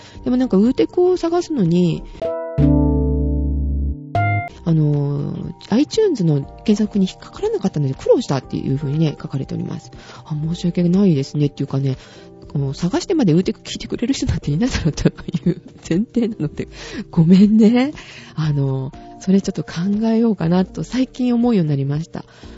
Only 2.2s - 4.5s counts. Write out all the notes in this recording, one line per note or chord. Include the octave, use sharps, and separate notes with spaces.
B4 E5
C#2 D3 C4 D4
G#2 F5